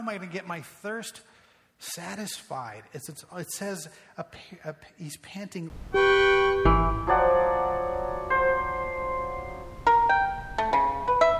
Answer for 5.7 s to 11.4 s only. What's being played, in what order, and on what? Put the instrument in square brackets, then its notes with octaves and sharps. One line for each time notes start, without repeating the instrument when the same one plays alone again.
[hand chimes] G4 [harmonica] B4 G5 C#6
[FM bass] G#1 [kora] E3
[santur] F3 F#3 D5 F#5
C5
[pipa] A#4
G5
A3
C#3
B4
E5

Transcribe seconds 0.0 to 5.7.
am I going to get my thirst satisfied. It's, it's, it says a, a, he's panting